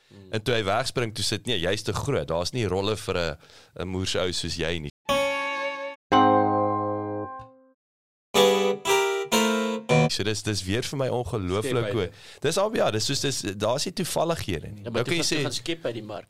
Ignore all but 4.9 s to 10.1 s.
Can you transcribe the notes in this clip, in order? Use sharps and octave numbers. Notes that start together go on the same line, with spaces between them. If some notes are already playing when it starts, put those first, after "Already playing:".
C#4 C#5 A5
G#2 C4 F#5 G5 C6
G2 B3 G#4 D5 A5 C#6
E4 G4 A#4
A3 E4 F4 A#4 C5
D#2 B2